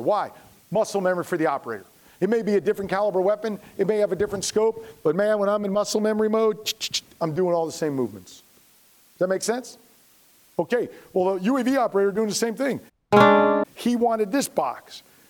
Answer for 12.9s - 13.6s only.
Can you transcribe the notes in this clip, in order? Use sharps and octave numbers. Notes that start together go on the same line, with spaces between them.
G#3 C#4 D4